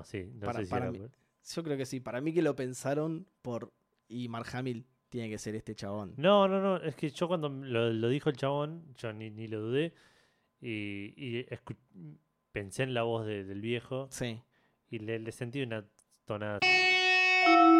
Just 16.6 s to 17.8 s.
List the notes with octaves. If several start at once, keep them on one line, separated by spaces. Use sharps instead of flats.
F#4
E4 F5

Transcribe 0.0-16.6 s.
sí. No Para- sé si para era- mí- Yo creo que sí. Para mí que lo pensaron por. Y Mark Hamill tiene que ser este chabón. No, no, no. Es que yo cuando lo, lo dijo el chabón, yo ni, ni lo dudé. Y, y escu- pensé en la voz de- del viejo. Sí. Y le, le sentí una tonada